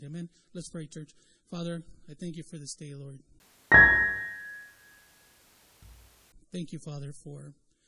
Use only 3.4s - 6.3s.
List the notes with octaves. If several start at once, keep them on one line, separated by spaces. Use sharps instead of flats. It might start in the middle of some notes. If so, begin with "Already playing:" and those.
G#6 A#6